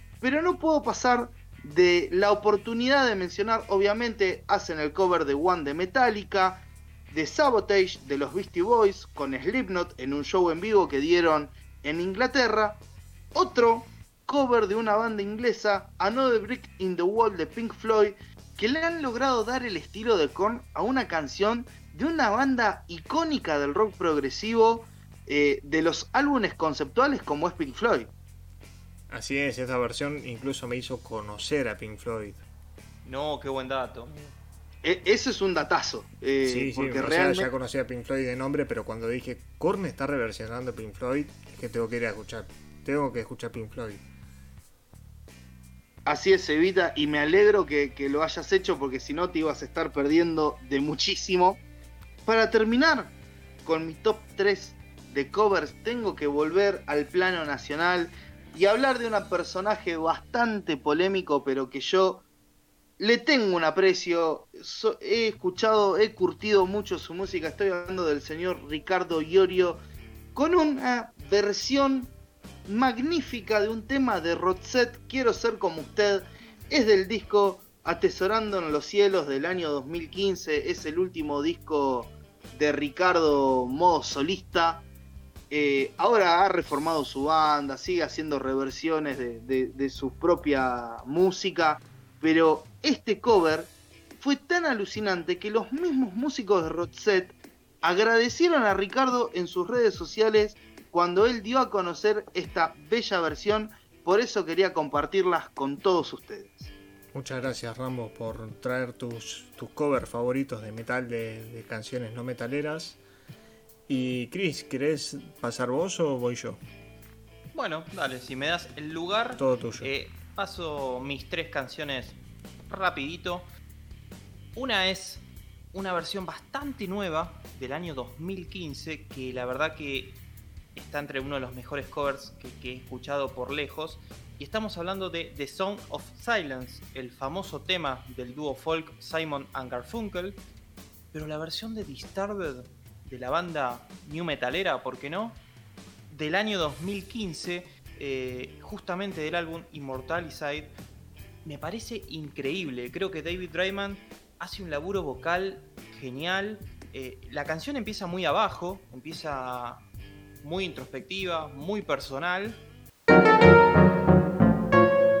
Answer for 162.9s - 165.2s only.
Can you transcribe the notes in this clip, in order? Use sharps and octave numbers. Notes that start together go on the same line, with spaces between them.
F2 D#3 F#3 A#4
A4
F2 D#3 F#3 A#4
F2 D#3 F#3
F2 D#3 F#3
A1 A2 F3
A2 F3 C#5